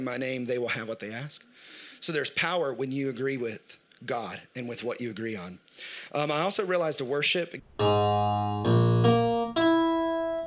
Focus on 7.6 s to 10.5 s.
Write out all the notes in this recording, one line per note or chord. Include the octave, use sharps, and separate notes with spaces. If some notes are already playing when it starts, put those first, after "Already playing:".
G#2
A#1
A#3
E4